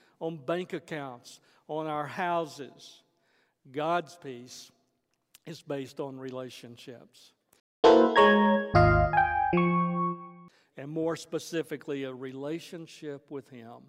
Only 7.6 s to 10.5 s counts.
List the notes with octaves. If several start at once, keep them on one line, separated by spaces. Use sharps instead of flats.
A#3 E4 F#4 A4 B4 C5
G#3 C#5 A#5 G#6
G#1 D#2 F4 D#5 F5
G5 G#5
F3 C#6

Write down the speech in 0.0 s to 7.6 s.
on bank accounts, on our houses. God's peace is based on relationships,